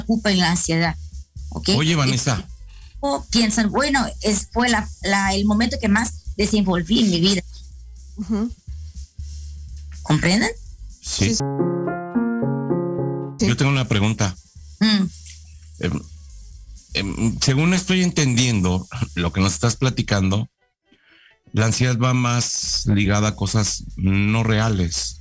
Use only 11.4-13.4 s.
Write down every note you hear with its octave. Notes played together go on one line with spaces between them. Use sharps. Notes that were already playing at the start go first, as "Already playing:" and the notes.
Already playing: C#3
F3
F4
A#3
C#3
F3
C#3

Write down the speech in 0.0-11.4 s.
culpa en la ansiedad. ¿okay? Oye, Vanessa. O piensan, bueno, es, fue la, el momento que más desenvolví en mi vida. ¿Comprenden? Sí,